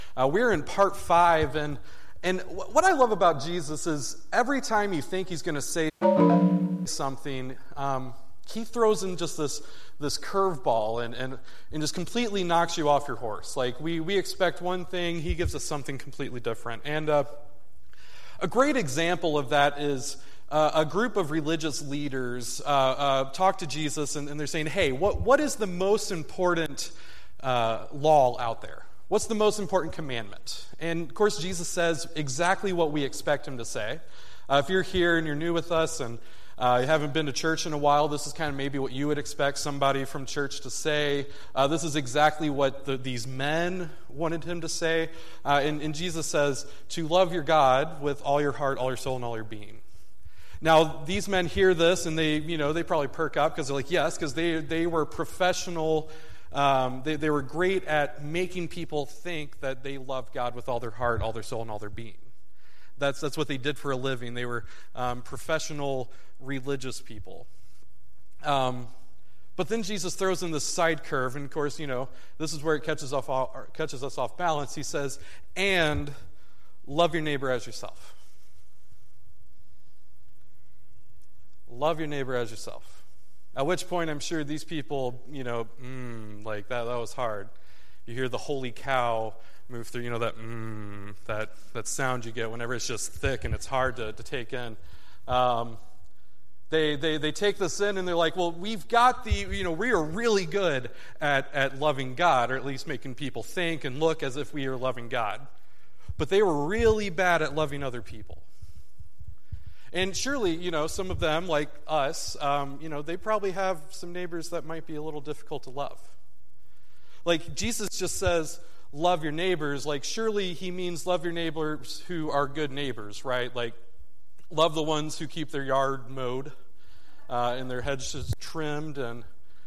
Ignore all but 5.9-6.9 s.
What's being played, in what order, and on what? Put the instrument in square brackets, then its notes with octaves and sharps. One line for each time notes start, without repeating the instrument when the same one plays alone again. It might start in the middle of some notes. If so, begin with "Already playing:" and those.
[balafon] G#3 F4 C#5 D5 A#5
F3 D4 F4 A#4 B5
F#3 C5 F5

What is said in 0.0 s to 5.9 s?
uh, we're in part five, and and what I love about Jesus is every time you think he's going to say